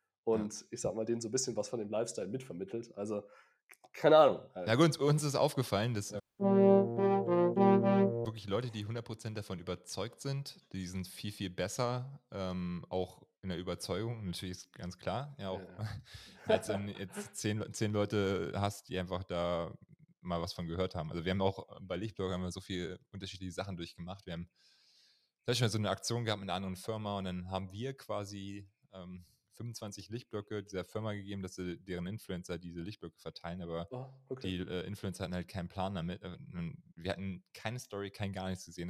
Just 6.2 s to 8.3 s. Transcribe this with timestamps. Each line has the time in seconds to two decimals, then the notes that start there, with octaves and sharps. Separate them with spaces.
6.41 A#2 G3
6.98 G3
7.27 F3
7.55 A#2 G3
7.83 G3